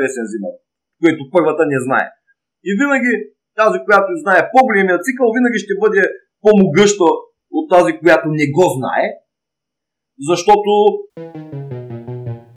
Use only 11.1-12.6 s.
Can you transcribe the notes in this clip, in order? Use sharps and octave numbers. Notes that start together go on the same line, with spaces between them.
E3
D#3
C#3
B2
A#2
B2
A#2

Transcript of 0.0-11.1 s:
есен, зима, което първата не знае. И винаги тази, която знае по-големия цикъл, винаги ще бъде по-могъща от тази, която не го знае, защото